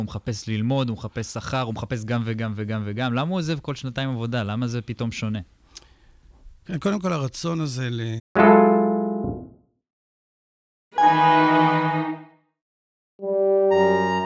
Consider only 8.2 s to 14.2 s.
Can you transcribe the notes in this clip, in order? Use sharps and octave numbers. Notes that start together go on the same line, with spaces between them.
F#3 G#3 E4 F4 A4
D#3 E3 D#4 B4 G#5
G3
F#2 A#5